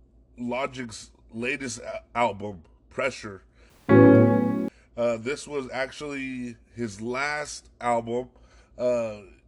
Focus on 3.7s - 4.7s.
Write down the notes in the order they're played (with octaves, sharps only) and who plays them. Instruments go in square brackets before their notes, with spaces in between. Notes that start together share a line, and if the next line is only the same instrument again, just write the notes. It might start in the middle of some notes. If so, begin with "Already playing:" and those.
[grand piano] A2 F#3 B3 [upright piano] C#4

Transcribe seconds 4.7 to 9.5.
Uh, this was actually his last album. Uh,